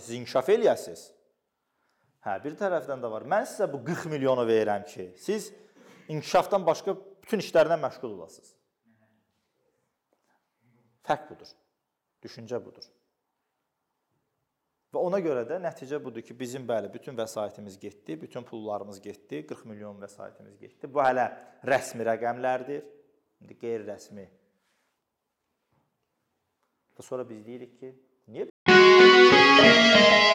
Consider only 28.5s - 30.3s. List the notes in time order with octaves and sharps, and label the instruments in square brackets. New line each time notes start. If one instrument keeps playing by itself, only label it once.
[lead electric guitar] G#3 [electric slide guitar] F#4
[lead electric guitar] B3
[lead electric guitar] C#4 [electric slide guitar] G#4
[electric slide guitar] D#5
[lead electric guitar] A#3 [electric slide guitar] E5
[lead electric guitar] G#3 [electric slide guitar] D#5
[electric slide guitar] E5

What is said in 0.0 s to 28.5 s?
siz inkişaf eləyəsiniz. Hə, bir tərəfdən də var. Mən sizə bu 40 milyonu verirəm ki, siz inkişafdan başqa bütün işlərlə məşğul olasınız. Fərq budur. Düşüncə budur. Və ona görə də nəticə budur ki, bizim bəli bütün vəsaitimiz getdi, bütün pullarımız getdi, 40 milyon vəsaitimiz getdi. Bu hələ rəsmi rəqəmlərdir. İndi qeyri-rəsmi. Və sonra biz deyirik ki, niyə